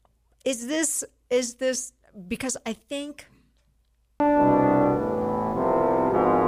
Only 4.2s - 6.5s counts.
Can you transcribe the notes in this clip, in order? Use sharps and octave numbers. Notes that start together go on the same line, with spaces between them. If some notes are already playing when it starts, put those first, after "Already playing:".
Already playing: D4
C2 B2
A1 A2 E3 B3
C2 C3 F3
G#1 G#2 F3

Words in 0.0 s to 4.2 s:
is this is this because I think